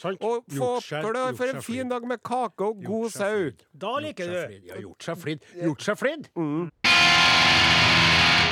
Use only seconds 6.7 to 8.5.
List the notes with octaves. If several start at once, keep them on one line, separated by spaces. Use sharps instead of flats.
E2 F4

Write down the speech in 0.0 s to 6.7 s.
Sant. Og får det du seg en fin dag med kake og god sau. Da liker Gjort seg du. flid. Ja, gjort seg flid. Gjort seg flid.